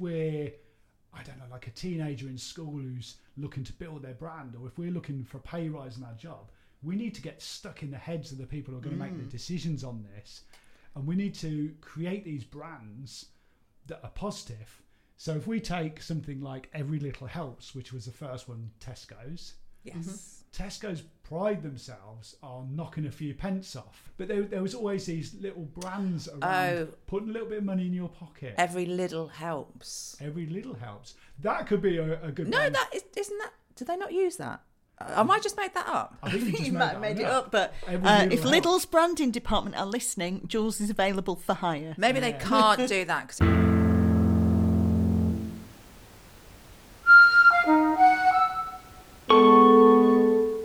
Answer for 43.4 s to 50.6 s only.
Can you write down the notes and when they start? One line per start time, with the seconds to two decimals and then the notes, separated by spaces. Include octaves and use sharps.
43.41 F2 A2
47.04 F6
47.52 F5
47.66 D#4
47.97 F#5
48.32 E6
49.30 G#3 B3 A4 C#6